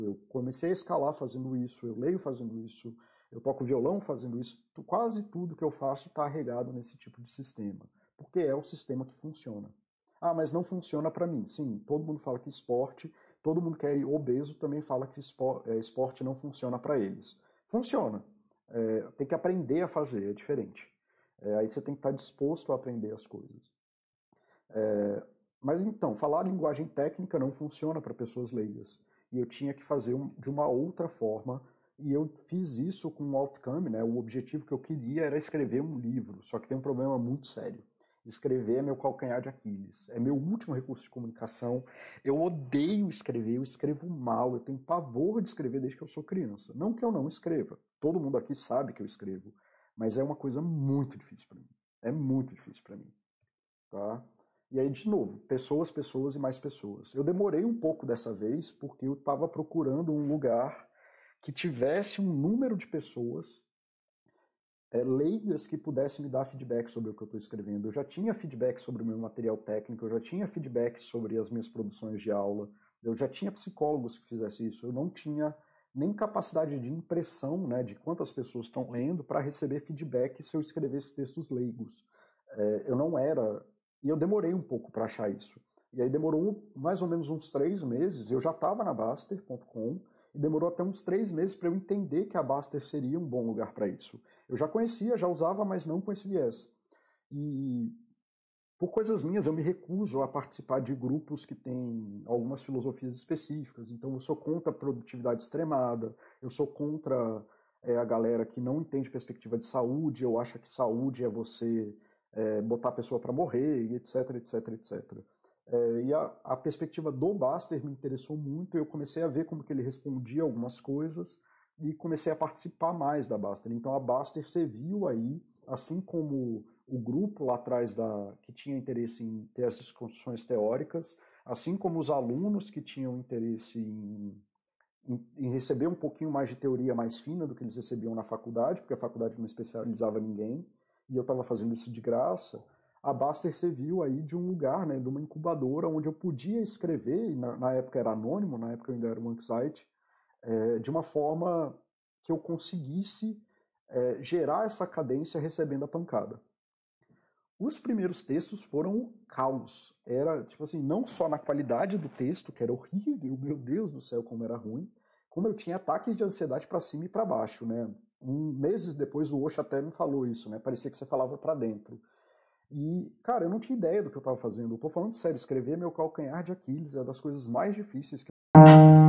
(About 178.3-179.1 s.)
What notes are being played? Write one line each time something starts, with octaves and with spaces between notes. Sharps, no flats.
D#3